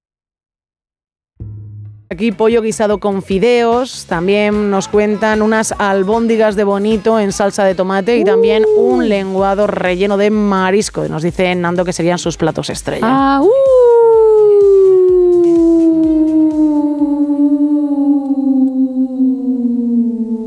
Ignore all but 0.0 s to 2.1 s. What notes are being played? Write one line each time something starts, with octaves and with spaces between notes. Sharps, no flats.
G#2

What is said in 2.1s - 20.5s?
aquí pollo guisado con fideos, también nos cuentan unas albóndigas de bonito en salsa de tomate y también un lenguado relleno de marisco. Nos dice Nando que serían sus platos estrella. Ah, uh.